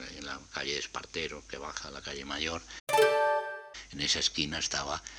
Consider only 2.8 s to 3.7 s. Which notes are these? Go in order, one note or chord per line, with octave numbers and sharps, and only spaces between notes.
G4 A4 D5 A5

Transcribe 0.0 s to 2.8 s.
en la calle Espartero, que baja a la calle Mayor.